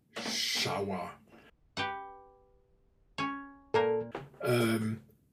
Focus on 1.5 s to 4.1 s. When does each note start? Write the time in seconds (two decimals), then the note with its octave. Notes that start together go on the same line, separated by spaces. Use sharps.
1.77 G4 B4 F#5
3.18 C#4 C#5
3.74 A#2 A#3 A4 A#4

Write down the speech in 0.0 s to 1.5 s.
Shower.